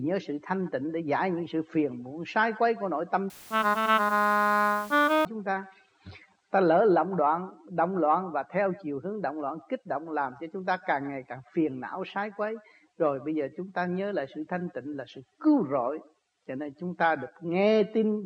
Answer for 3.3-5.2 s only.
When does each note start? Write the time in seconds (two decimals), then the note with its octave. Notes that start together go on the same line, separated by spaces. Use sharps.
3.52 A3
3.64 G#3
3.76 A3
3.87 A3
3.98 G#3
4.10 G#3
4.91 D4
5.09 D#4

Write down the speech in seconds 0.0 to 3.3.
Nhớ sự thanh tịnh để giải những sự phiền muộn, sai quấy của nội tâm